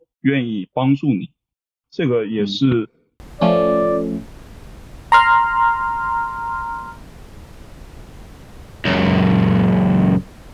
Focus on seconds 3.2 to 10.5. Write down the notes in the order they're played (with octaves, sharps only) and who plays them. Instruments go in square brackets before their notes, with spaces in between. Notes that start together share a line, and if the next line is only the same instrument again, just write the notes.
[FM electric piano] F3 A3 C#4 [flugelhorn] D5
[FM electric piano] A#5 C6 F6
[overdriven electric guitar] C#2 F#2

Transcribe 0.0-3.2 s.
愿意帮助你，这个也是